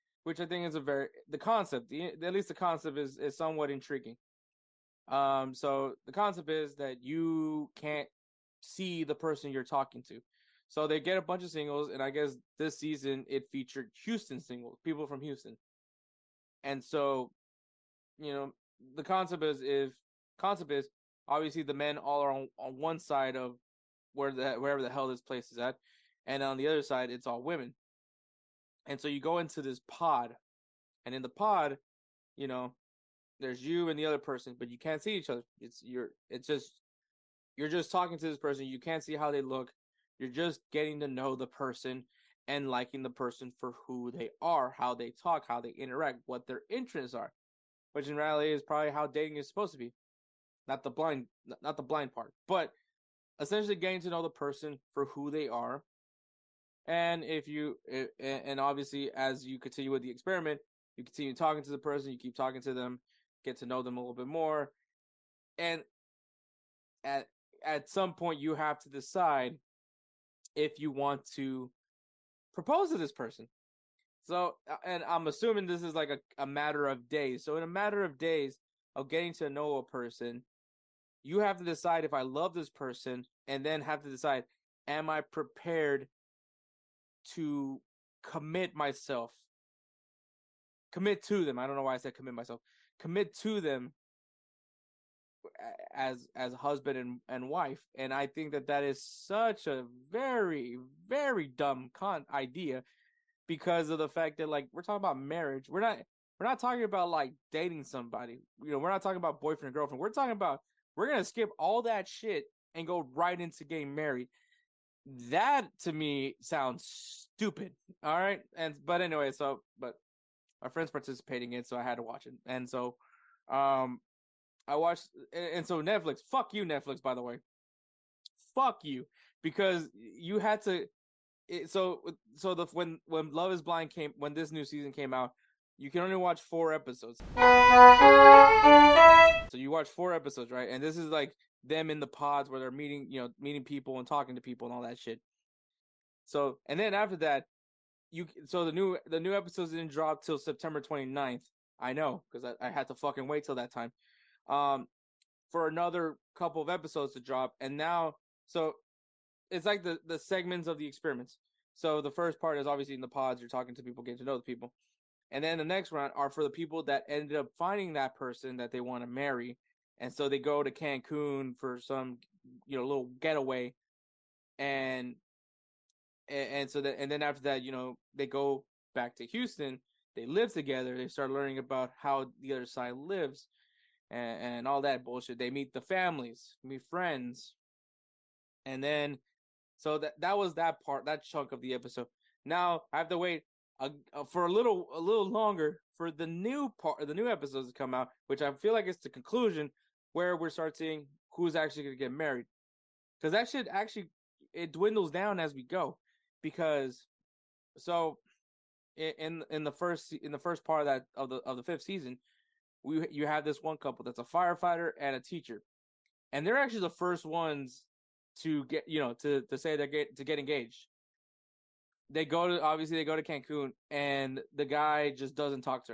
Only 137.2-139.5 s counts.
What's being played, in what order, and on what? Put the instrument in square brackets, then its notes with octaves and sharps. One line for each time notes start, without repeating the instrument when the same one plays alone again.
[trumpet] B3 [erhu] B4
[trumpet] B3
[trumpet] C#4 [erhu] G#4
[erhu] A4
[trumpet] D4 [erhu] D5
[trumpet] E4 [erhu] E5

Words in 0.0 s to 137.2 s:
which I think is a very the concept. The, at least the concept is is somewhat intriguing. Um, so the concept is that you can't see the person you're talking to. So they get a bunch of singles, and I guess this season it featured Houston singles, people from Houston. And so, you know, the concept is if concept is obviously the men all are on, on one side of where the wherever the hell this place is at, and on the other side it's all women. And so you go into this pod, and in the pod, you know, there's you and the other person, but you can't see each other. It's you're it's just you're just talking to this person. You can't see how they look. You're just getting to know the person and liking the person for who they are, how they talk, how they interact, what their interests are, which in reality is probably how dating is supposed to be. Not the blind, not the blind part, but essentially getting to know the person for who they are. And if you, and obviously as you continue with the experiment, you continue talking to the person, you keep talking to them, get to know them a little bit more. And at, at some point you have to decide if you want to propose to this person. So, uh, and I'm assuming this is like a, a matter of days. So, in a matter of days of getting to know a person, you have to decide if I love this person and then have to decide, am I prepared to commit myself? Commit to them. I don't know why I said commit myself. Commit to them as as husband and, and wife. And i think that that is such a very very dumb con idea because of the fact that like we're talking about marriage. We're not we're not talking about like dating somebody. You know we're not talking about boyfriend and girlfriend. We're talking about we're gonna skip all that shit and go right into getting married. That to me sounds stupid. All right? And but anyway so but my friend's participating in so i had to watch it and so um I watched, and so Netflix, fuck you, Netflix, by the way. Fuck you, because you had to. It, so, so the when when Love Is Blind came, when this new season came out, you can only watch four episodes.